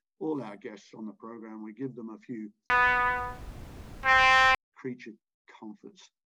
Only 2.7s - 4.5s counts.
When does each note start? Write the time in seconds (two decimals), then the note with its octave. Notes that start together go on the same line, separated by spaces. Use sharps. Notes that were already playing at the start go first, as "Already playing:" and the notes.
Already playing: B3
4.06 C4